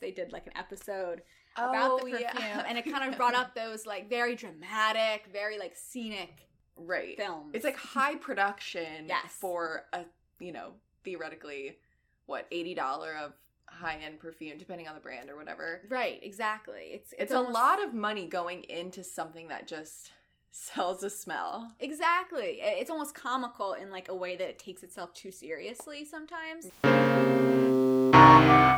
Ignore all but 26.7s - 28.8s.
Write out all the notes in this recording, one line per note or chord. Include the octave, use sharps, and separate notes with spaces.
G2 C#3 A#3 C5
C3
C2 G2 C3 D#3 D4 A#5 C#6
F#5 D6